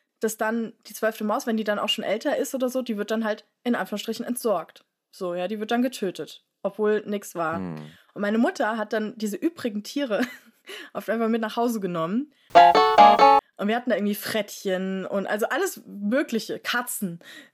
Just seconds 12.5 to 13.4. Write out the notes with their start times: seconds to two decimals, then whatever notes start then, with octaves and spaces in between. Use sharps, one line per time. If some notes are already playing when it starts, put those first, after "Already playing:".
12.55 F3 F4 F5 G#5 B5
12.75 F#4 A4
12.98 G#3 A#3 D4 G#4
13.19 C#4 A4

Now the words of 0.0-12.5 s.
dass dann die zwölfte Maus, wenn die dann auch schon älter ist oder so, die wird dann halt in Anführungsstrichen entsorgt. So, ja, die wird dann getötet, obwohl nichts war. Hm. Und meine Mutter hat dann diese übrigen Tiere oft einfach mit nach Hause genommen